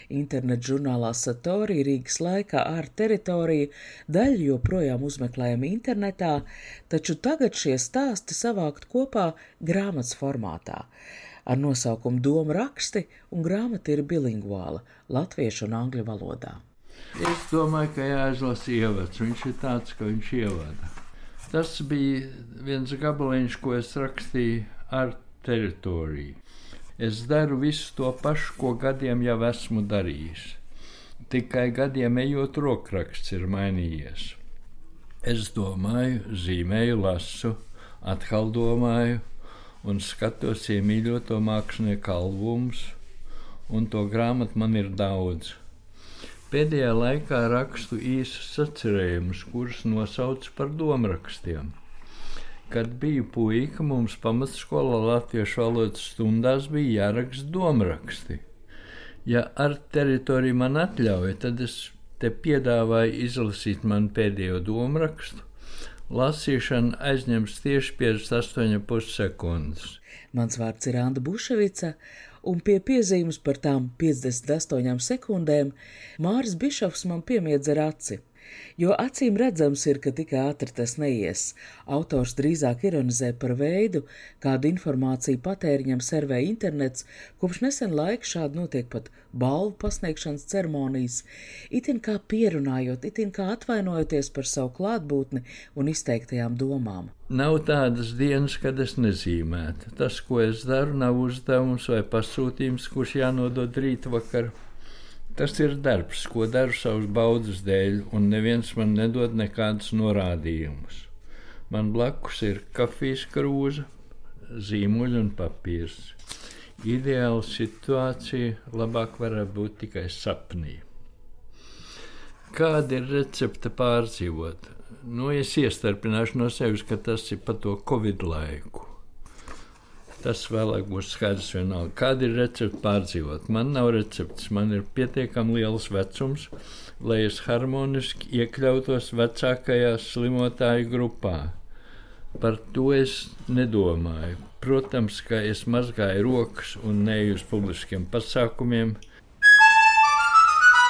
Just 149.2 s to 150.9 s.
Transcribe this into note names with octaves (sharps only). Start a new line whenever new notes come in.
G#6
A5
A5
D6
F6
E6
D#6
F#6
B5